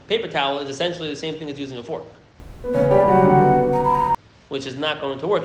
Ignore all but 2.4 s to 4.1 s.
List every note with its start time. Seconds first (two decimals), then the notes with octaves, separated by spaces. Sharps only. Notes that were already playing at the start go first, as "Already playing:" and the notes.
2.64 B3
2.74 C#3 C#4 C#5
2.91 G3 G4 D5
3.07 F#3 F#4 F#5
3.24 D3 D4
3.40 B3
3.73 A#5
3.85 B5
3.95 A#5